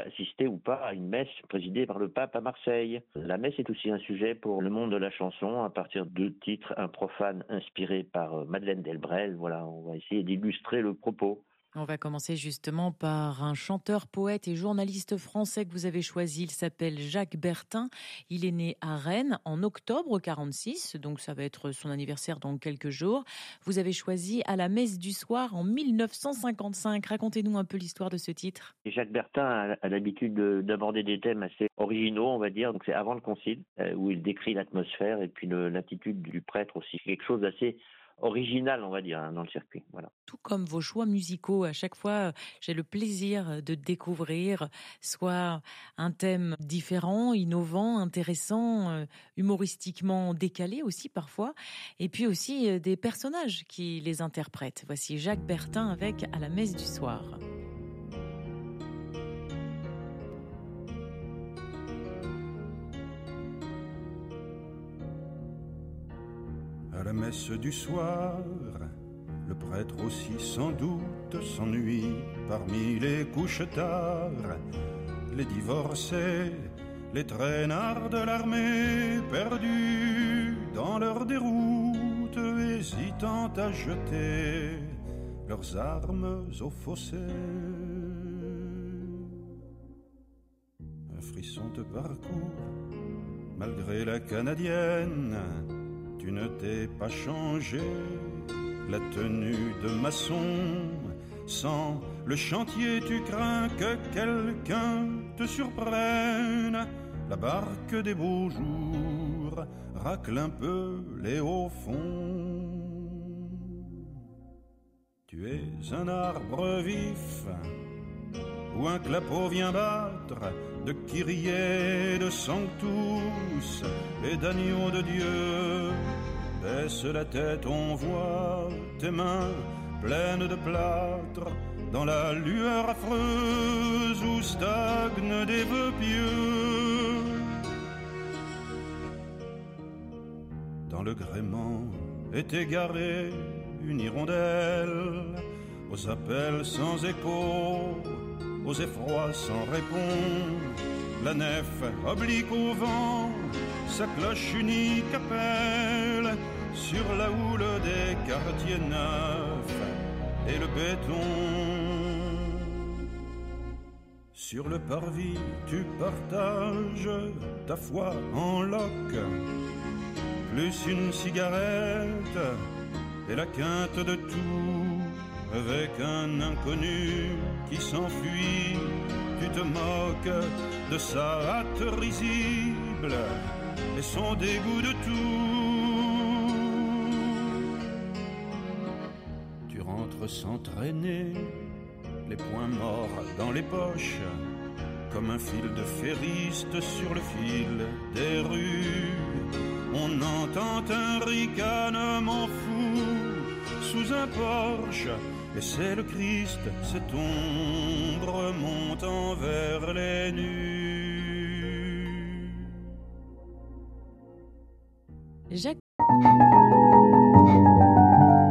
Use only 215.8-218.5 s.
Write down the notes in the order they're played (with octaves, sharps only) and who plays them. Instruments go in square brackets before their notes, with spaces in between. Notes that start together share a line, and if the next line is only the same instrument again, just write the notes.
[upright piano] A#5
B2 A5
B2 A5
G#5
G#3 A#5
A5
B3 A5
G#3 A#5
B2 A5
G2 A#5
A5
G2
G#5
G2 G5
G2 F#5
G5
D3 F#5
F5